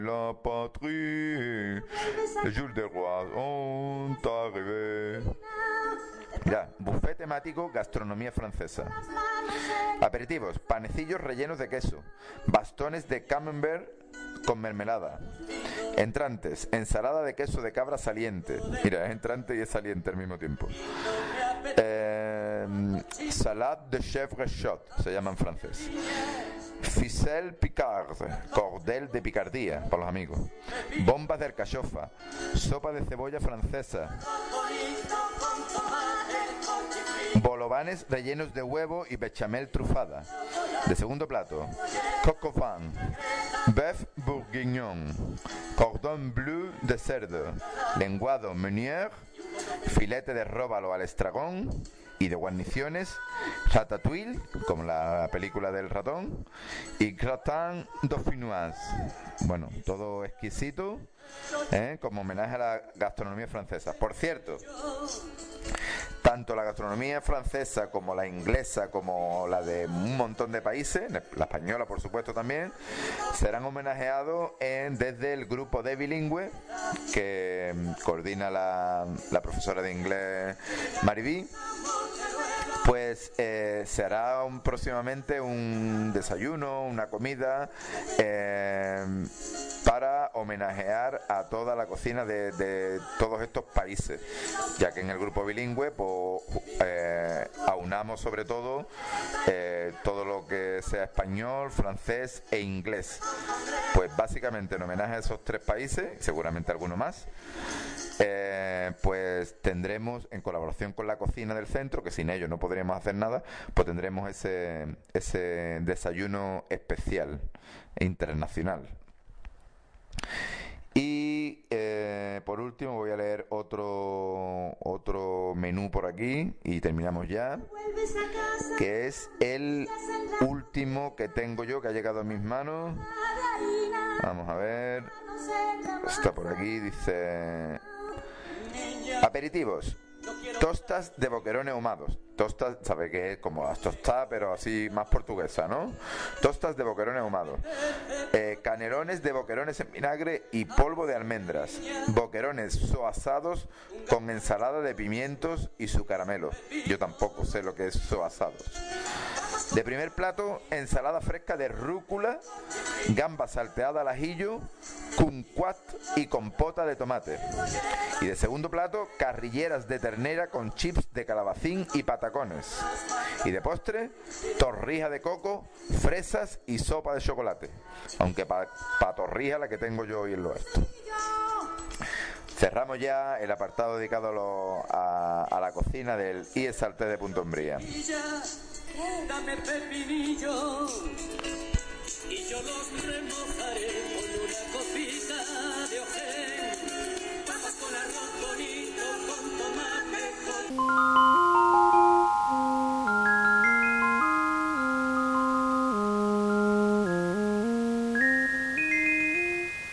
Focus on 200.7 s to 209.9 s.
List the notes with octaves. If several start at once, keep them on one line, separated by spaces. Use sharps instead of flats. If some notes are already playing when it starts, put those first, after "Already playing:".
Already playing: C4
C6
F6
D#6
C6
F4 C6
A#5
G#5
F4 G#5
C4
G#3 F6
G#6
F6
A#3 C7
D#7
C6
D#4 D#6
C4 F6
F6
D#6
C6
D#6
D#6
G#3 D#6
F6
F3 G#6
G#3
A#3
G#6
C4 A#6
C4
D#4 D#7
C7
D#7
D#7
F4 D#7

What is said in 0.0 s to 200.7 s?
la patrie, le jour de roi sont arrivés. Mira, buffet temático, gastronomía francesa. Aperitivos, panecillos rellenos de queso, bastones de camembert con mermelada. Entrantes, ensalada de queso de cabra saliente. Mira, es entrante y es saliente al mismo tiempo. Eh, salade de chèvre shot, se llama en francés. Ficelle Picard, cordel de picardía, para los amigos. Bombas de alcachofa, sopa de cebolla francesa. Bolovanes rellenos de huevo y bechamel trufada. De segundo plato, coq au bœuf bourguignon, cordon bleu de cerdo, lenguado meunier, filete de róbalo al estragón y de guarniciones, ratatouille, como la película del ratón, y gratin dauphinoise. Bueno, todo exquisito, ¿eh? como homenaje a la gastronomía francesa. Por cierto, tanto la gastronomía francesa como la inglesa, como la de un montón de países, la española por supuesto también, serán homenajeados en, desde el grupo de bilingüe que mm, coordina la, profesora de inglés Maribí pues eh, se hará un, próximamente un desayuno, una comida eh, para homenajear a toda la cocina de, todos estos países, ya que en el grupo bilingüe pues, eh, aunamos sobre todo todo lo que sea español, francés e inglés. Pues básicamente en homenaje a esos tres países, seguramente alguno más, pues tendremos en colaboración con la cocina del centro, que sin ello no podría hacer nada, pues tendremos ese, ese desayuno especial internacional. Eh, por último voy a leer otro, otro menú por aquí y terminamos ya, que es el último que tengo yo que ha llegado a mis manos. Vamos a ver. Está por aquí, dice... Aperitivos. Tostas de boquerones ahumados. Tostas, sabe que es como las tostadas, pero así más portuguesa, ¿no? Tostas de boquerones ahumados. Eh, canelones de boquerones en vinagre y polvo de almendras. Boquerones soasados con ensalada de pimientos y su caramelo. Yo tampoco sé lo que es soasados. De primer plato, ensalada fresca de rúcula, gamba salteada al ajillo, kumquat y compota de tomate. Y de segundo plato, carrilleras de ternera con chips de calabacín y patacones. Y de postre, torrija de coco, fresas y sopa de chocolate. Aunque para pa torrija la que tengo yo hoy en lo esto. Cerramos ya el apartado dedicado a, la cocina del IESALTE de Punto Umbría dame pepinillos y yo los remojaré con una copita de ojén. Papas con arroz bonito, con tomate, con